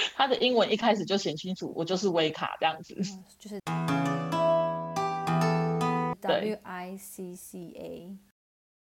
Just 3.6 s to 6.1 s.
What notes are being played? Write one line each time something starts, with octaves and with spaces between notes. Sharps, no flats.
E2
C#3
D5
E4
G4
E2
A4
B3